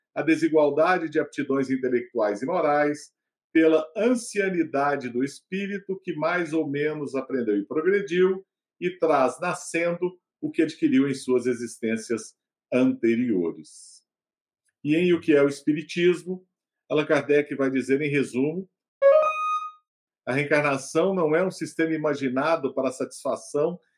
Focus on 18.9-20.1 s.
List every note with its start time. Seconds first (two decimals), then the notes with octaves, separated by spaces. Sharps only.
19.02 C#5
19.12 D#5
19.22 D#6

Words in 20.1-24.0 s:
a reencarnação não é um sistema imaginado para a satisfação